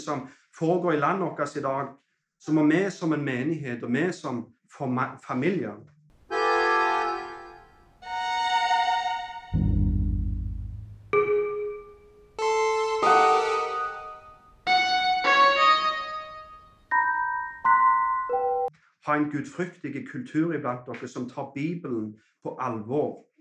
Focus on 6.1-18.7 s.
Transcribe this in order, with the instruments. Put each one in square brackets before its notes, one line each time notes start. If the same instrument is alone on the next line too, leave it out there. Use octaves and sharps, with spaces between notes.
[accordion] B3 F4 G4 A4 G#5 G6
[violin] F#5 A#5
[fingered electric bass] G#1 E2 G2
[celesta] G#4
[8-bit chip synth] A4 C6
[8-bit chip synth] G4 A4 A#4 [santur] D#5 F#5
[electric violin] F#5
C#5
D#5
[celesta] A#5 B5 G6 A#6
A#5 C6 F#6 B6
B4 G5